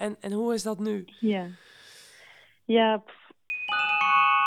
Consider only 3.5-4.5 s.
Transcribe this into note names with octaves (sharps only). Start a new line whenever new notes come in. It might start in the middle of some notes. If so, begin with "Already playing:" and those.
Already playing: D#7
G#5 D#6 F#6 F#7
E7
D#7
C#6 C#7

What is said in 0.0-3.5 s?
En, en hoe is dat nu? Ja. Ja, pff,